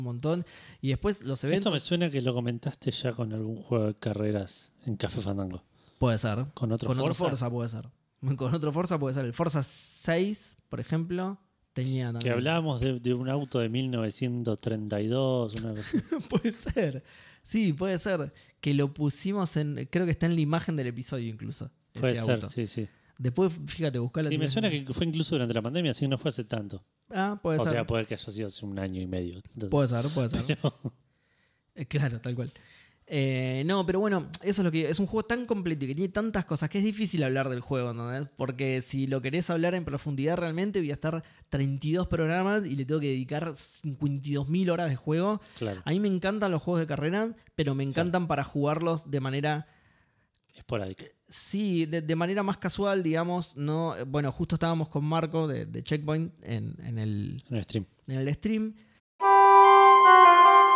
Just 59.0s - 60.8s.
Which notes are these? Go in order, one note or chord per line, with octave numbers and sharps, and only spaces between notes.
G4 B5
C6
F#4
F4
G4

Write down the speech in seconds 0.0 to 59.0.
un montón. Y después los eventos. Esto me suena que lo comentaste ya con algún juego de carreras en Café Fandango. Puede ser. ¿Con otro Con otro Forza? Forza puede ser. Con otro Forza puede ser. El Forza 6, por ejemplo, tenía también. Que hablábamos de, de un auto de 1932, una cosa. puede ser. Sí, puede ser. Que lo pusimos en. Creo que está en la imagen del episodio incluso. Puede ese ser, auto. sí, sí. Después, fíjate, buscar la Sí, me suena que fue incluso durante la pandemia, así que no fue hace tanto. Ah, puede o ser. sea, puede que haya sido hace un año y medio. Entonces, Puede ser, puede ser. pero- Eh, Claro, tal cual. Eh, no, pero bueno, eso es lo que es un juego tan completo y que tiene tantas cosas que es difícil hablar del juego, ¿entendés? Porque si lo querés hablar en profundidad realmente, voy a estar 32 programas y le tengo que dedicar 52.000 horas de juego. claro, A mí me encantan los juegos de carrera, pero me encantan para jugarlos de manera esporádica. Sí, de, de manera más casual, digamos, no. Bueno, justo estábamos con Marco de, de Checkpoint en, en el, En el stream. en el stream.